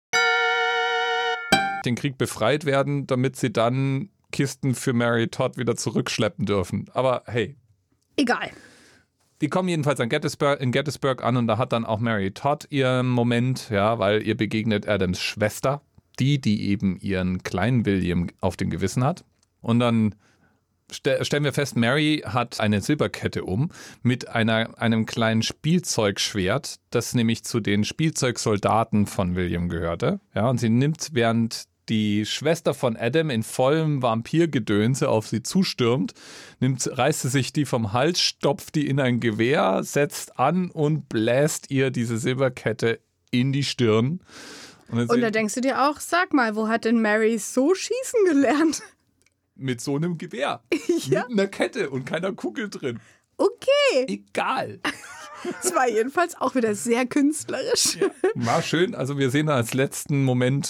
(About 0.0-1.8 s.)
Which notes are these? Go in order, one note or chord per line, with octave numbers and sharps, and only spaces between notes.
A#4 F#5 F6 A6 C#7
G5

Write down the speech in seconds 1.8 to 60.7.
den Krieg befreit werden, damit sie dann Kisten für Mary Todd wieder zurückschleppen dürfen. Aber hey, Egal. die kommen jedenfalls an Gettysburg, in Gettysburg an und da hat dann auch Mary Todd ihren Moment, ja, weil ihr begegnet Adams Schwester, die, die eben ihren kleinen William auf dem Gewissen hat. Und dann ste stellen wir fest, Mary hat eine Silberkette um mit einer, einem kleinen Spielzeugschwert, das nämlich zu den Spielzeugsoldaten von William gehörte. Ja, und sie nimmt, während die Schwester von Adam in vollem Vampirgedönse auf sie zustürmt, nimmt, reißt sie sich die vom Hals, stopft die in ein Gewehr, setzt an und bläst ihr diese Silberkette in die Stirn. Und sehen- da denkst du dir auch, sag mal, wo hat denn Mary so schießen gelernt? Mit so einem Gewehr. Ja. Mit einer Kette und keiner Kugel drin. Okay. Egal. Es war jedenfalls auch wieder sehr künstlerisch. War schön. Also wir sehen da als letzten Moment